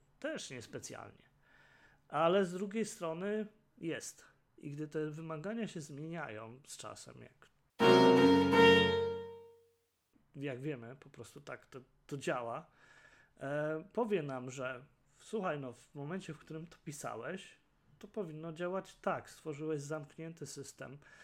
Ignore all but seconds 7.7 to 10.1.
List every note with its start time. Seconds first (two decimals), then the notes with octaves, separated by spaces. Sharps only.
7.80 C#2 C3 F#3 C4 F#4 A#4
8.16 F#2 C#3 A3 A#4
8.52 F#2 C#3 A3 A#4